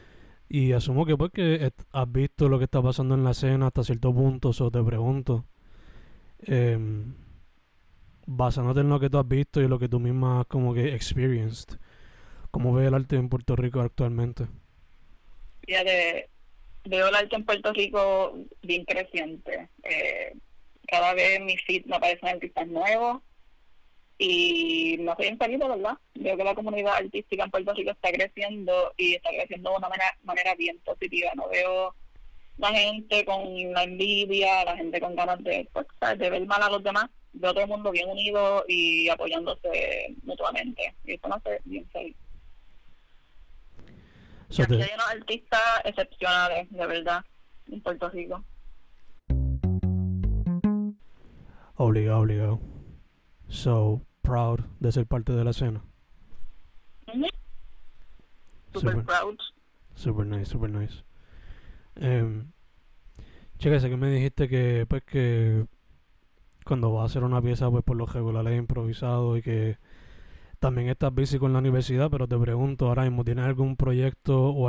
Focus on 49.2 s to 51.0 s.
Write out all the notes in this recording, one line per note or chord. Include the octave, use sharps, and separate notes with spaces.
C2
F#2
F#2
G#1
F3
G#3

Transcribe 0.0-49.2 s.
Y asumo que porque has visto lo que está pasando en la escena hasta cierto punto, o te pregunto, eh, basándote en lo que tú has visto y lo que tú misma has como que experienced, ¿cómo ves el arte en Puerto Rico actualmente? Veo el arte en Puerto Rico bien creciente. Eh, cada vez mi feed me aparecen artistas nuevos y hace bien feliz, de verdad. Veo que la comunidad artística en Puerto Rico está creciendo y está creciendo de una manera, manera bien positiva. No veo la gente con la envidia, la gente con ganas de, pues, de ver mal a los demás. Veo todo el mundo bien unido y apoyándose mutuamente. Y eso me hace bien feliz. So hay unos artistas excepcionales, de verdad, en Puerto Rico.